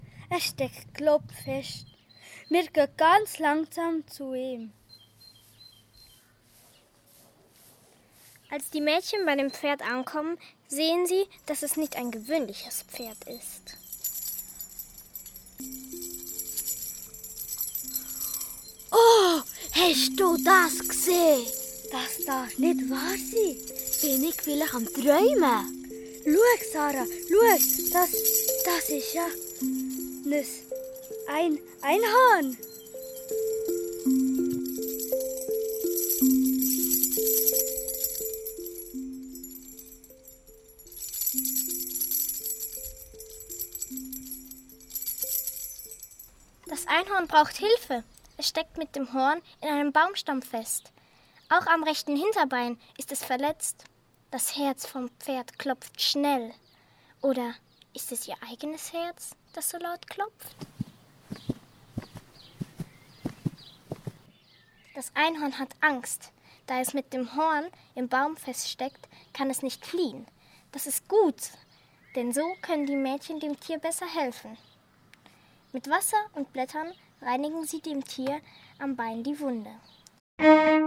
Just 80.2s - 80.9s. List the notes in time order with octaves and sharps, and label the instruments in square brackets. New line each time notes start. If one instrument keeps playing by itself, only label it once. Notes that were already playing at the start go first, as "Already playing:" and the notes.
[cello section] D#4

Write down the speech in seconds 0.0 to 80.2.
Es steckt klopfest. Wir gehen ganz langsam zu ihm. Als die Mädchen bei dem Pferd ankommen, sehen sie, dass es nicht ein gewöhnliches Pferd ist. Oh, hast du das gesehen? Das darf nicht wahr sein. Bin ich vielleicht am Träumen? Schau, Sarah, schau, das, das ist ja ein Einhorn. Das Einhorn braucht Hilfe. Es steckt mit dem Horn in einem Baumstamm fest. Auch am rechten Hinterbein ist es verletzt. Das Herz vom Pferd klopft schnell. Oder ist es ihr eigenes Herz, das so laut klopft? Das Einhorn hat Angst. Da es mit dem Horn im Baum feststeckt, kann es nicht fliehen. Das ist gut. denn so können die Mädchen dem Tier besser helfen. Mit Wasser und Blättern reinigen sie dem Tier am Bein die Wunde.